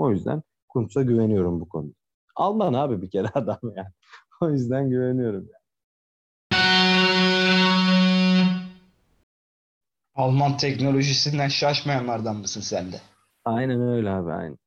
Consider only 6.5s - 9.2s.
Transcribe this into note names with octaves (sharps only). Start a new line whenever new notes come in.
F#3 F#5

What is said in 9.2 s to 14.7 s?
Alman teknolojisinden şaşmayanlardan mısın sen de? Aynen öyle abi. Aynen.